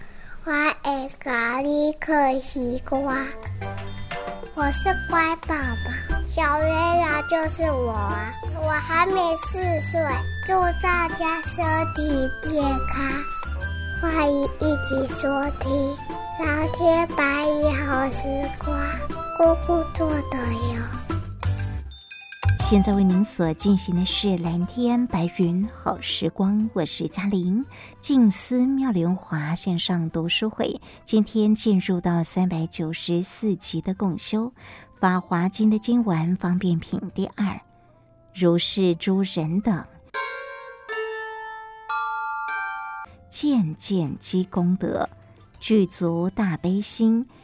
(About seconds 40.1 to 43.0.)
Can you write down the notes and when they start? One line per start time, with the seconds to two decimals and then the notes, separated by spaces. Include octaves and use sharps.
40.14 A#4 C5 C#5
40.89 A4 A#5
41.89 A5 D6 F6
42.48 G5